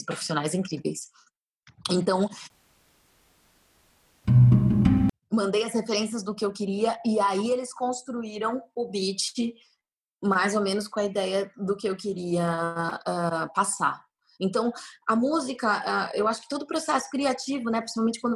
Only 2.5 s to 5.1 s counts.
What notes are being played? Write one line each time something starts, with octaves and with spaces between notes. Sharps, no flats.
B2
G#3
G1
C4